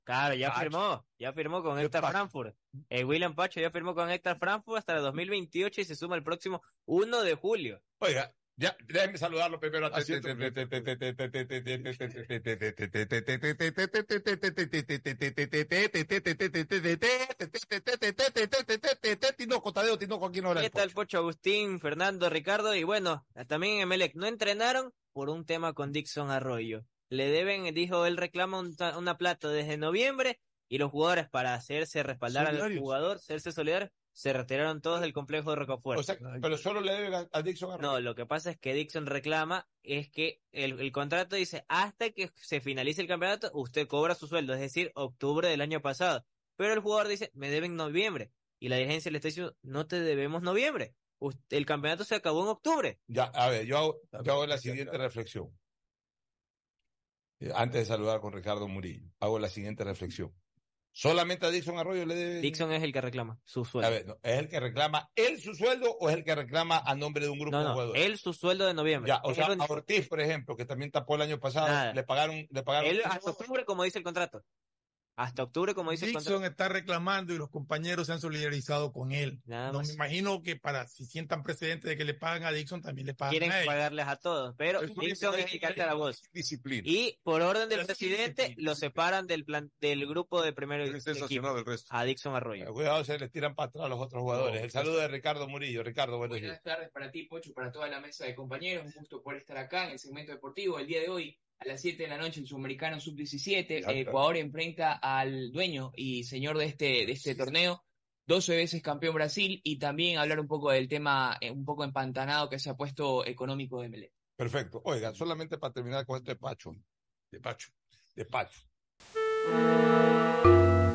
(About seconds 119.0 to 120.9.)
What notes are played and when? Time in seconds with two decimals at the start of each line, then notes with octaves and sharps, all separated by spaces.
119.16 A4
119.47 E3 A#3
120.45 F#2 F4 E5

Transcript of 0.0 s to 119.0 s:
Claro, ya Pacho. firmó, ya firmó con Héctor Frankfurt. El William Pacho ya firmó con Héctor Frankfurt hasta el 2028 y se suma el próximo 1 de julio. Oiga, ya, déjeme saludarlo primero. Ah, cierto. Tinoco, Tadeo, Tinoco, aquí no ¿Qué tal, Pocho Agustín, Fernando, Ricardo? Y bueno, también en Emelec no entrenaron por un tema con Dixon Arroyo. Le deben, dijo, él reclama una plata desde noviembre y los jugadores para hacerse respaldar al jugador, hacerse solidarios, se retiraron todos del complejo de Rocafuerte. O sea, pero solo le deben a, a Dixon Arroyo. No, lo que pasa es que Dixon reclama es que el, el contrato dice hasta que se finalice el campeonato, usted cobra su sueldo, es decir, octubre del año pasado. Pero el jugador dice, me deben noviembre. Y la dirigencia le está diciendo, no te debemos noviembre. Usted- el campeonato se acabó en octubre. Ya, a ver, yo hago, yo hago la siguiente reflexión. Eh, Antes de saludar con Ricardo Murillo, hago la siguiente reflexión. ¿Solamente a Dixon Arroyo le debe? Dixon es el que reclama su sueldo. A ver, no, ¿es el que reclama él su sueldo o es el que reclama a nombre de un grupo No, de jugadores? él su sueldo de noviembre. Ya, o sea, a Ortiz, por ejemplo, que también tapó el año pasado, Nada. le pagaron, le pagaron. él hasta octubre, como dice el contrato. Hasta octubre, como dice el contrato. Dixon está reclamando y los compañeros se han solidarizado con él. Nada no más. me imagino que para si sientan precedentes de que le pagan a Dixon, también le pagan Quieren a pagarles a todos, pero Dixon dice- es el que la voz. Disciplina. Y por orden del presidente lo separan del plan del grupo de primero Está equipo sancionado el resto. a Dixon Arroyo. Cuidado, se les tiran para atrás los otros jugadores. No, el saludo de Ricardo Murillo. Ricardo, buenos días. Buenas tardes para ti, Pocho, para toda la mesa de compañeros. Un gusto por estar acá en el segmento deportivo. El día de hoy, a las 7 de la noche, el Sudamericano Sub-17. Ya está. eh, Ecuador enfrenta al dueño y señor de este, de este torneo, 12 veces campeón Brasil, y también hablar un poco del tema eh, un poco empantanado que se ha puesto económico de Melec. Perfecto. Oiga, solamente para terminar con esto de Pacho, de Pacho, de Pacho.